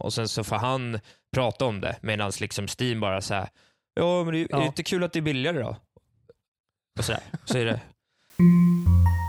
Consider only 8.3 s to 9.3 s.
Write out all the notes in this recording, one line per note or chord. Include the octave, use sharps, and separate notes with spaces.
F3
F2
A#5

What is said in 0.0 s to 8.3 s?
Och sen så får han prata om det medan liksom Steam bara så här, ja men det är, Ja. är det inte kul att det är billigare då? Och så, här, så är det,